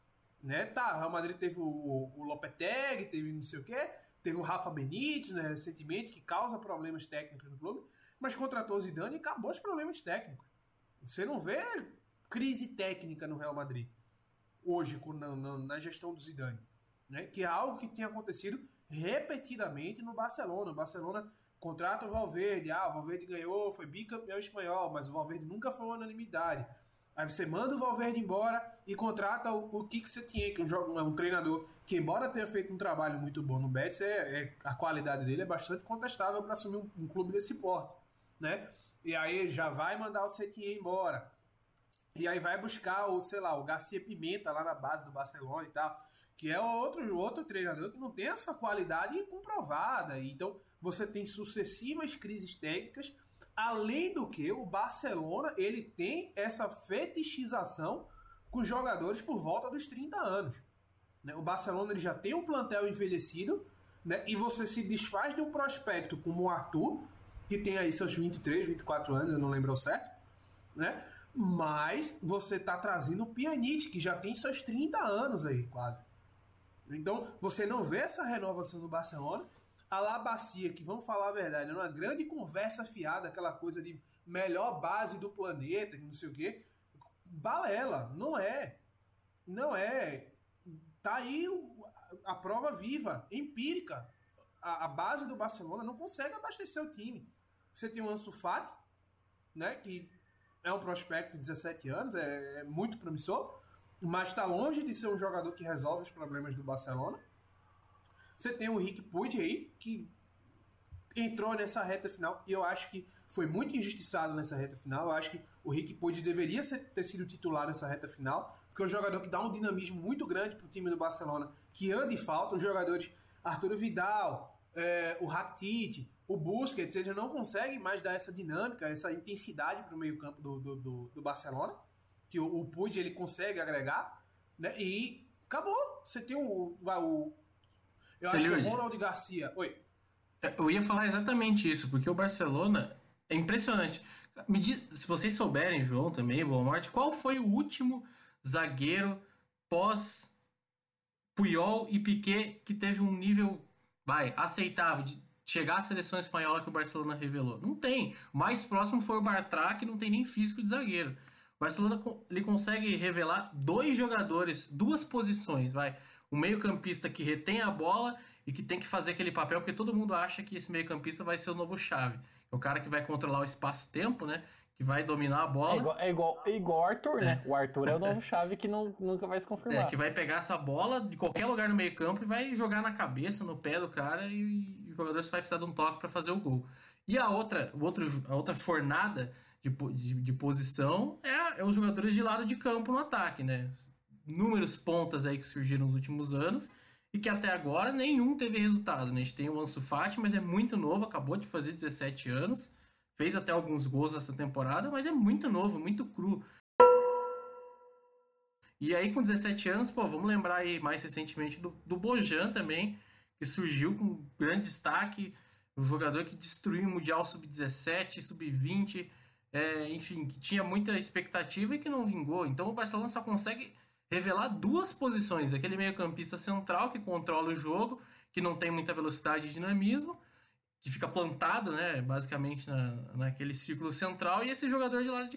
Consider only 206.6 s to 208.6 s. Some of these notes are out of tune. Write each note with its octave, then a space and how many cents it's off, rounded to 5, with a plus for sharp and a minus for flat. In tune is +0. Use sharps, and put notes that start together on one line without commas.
B4 +0 B5 -30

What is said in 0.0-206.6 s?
Né? Tá, o Real Madrid teve o, o Lopetegui, teve não sei o quê, teve o Rafa Benítez, né, recentemente, que causa problemas técnicos no clube, mas contratou o Zidane e acabou os problemas técnicos. Você não vê crise técnica no Real Madrid hoje na, na- na gestão do Zidane, né? que é algo que tem acontecido repetidamente no Barcelona. O Barcelona contrata o Valverde, ah, o Valverde ganhou, foi bicampeão espanhol, mas o Valverde nunca foi unanimidade. Aí você manda o Valverde embora e contrata o, o Kik Setien, que é um, jo- um treinador que, embora tenha feito um trabalho muito bom no Betis, é, é- a qualidade dele é bastante contestável para assumir um, um clube desse porte. Né? E aí já vai mandar o Setien embora. E aí vai buscar o, sei lá, o Garcia Pimenta lá na base do Barcelona e tal, que é outro, outro treinador que não tem essa qualidade comprovada. Então você tem sucessivas crises técnicas, além do que o Barcelona ele tem essa fetichização com jogadores por volta dos 30 anos. né? O Barcelona ele já tem um plantel envelhecido, né? e você se desfaz de um prospecto como o Arthur, que tem aí seus 23, 24 anos, eu não lembro certo, né? Mas você tá trazendo o Pjanic, que já tem seus 30 anos aí, quase. Então, você não vê essa renovação do Barcelona. A La Bacia, que vamos falar a verdade, é uma grande conversa fiada, aquela coisa de melhor base do planeta, não sei o quê. Balela, não é. Não é. Tá aí a prova viva, empírica. A, a base do Barcelona não consegue abastecer o time. Você tem o Ansu Fati, né, que é um prospecto de 17 anos, é, é muito promissor, mas está longe de ser um jogador que resolve os problemas do Barcelona. Você tem o Rick Puig aí, que entrou nessa reta final, e eu acho que foi muito injustiçado nessa reta final. Eu acho que o Rick Puig deveria ser- ter sido titular nessa reta final, porque é um jogador que dá um dinamismo muito grande para o time do Barcelona, que anda em falta. Os jogadores Arturo Vidal, é, o Rakitic, o Busquets, eles não conseguem mais dar essa dinâmica, essa intensidade para o meio-campo do, do, do, do Barcelona, que o, o ele consegue agregar, né? E acabou. Você tem o. o eu acho que o Ronald Garcia. Oi. Eu ia falar exatamente isso, porque o Barcelona é impressionante. Me diz, se vocês souberem, João também, Boa Morte, qual foi o último zagueiro pós Puyol e Piquet que teve um nível, vai, aceitável, de chegar à seleção espanhola que o Barcelona revelou. Não tem. O mais próximo foi o Bartra, que não tem nem físico de zagueiro. O Barcelona ele consegue revelar dois jogadores, duas posições, vai. O meio-campista que retém a bola e que tem que fazer aquele papel, porque todo mundo acha que esse meio-campista vai ser o novo chave. É o cara que vai controlar o espaço-tempo, né? Que vai dominar a bola. É igual, é igual, é igual o Arthur, né? É. O Arthur é o novo chave que não, nunca vai se confirmar. É, que vai pegar essa bola de qualquer lugar no meio-campo e vai jogar na cabeça, no pé do cara, e, e o jogador só vai precisar de um toque para fazer o gol. E a outra, o outro, a outra fornada de, de, de posição é, é os jogadores de lado de campo no ataque, né? Números pontas aí que surgiram nos últimos anos e que até agora nenhum teve resultado, né? A gente tem o Ansu Fati, mas é muito novo, acabou de fazer 17 anos, fez até alguns gols nessa temporada, mas é muito novo, muito cru.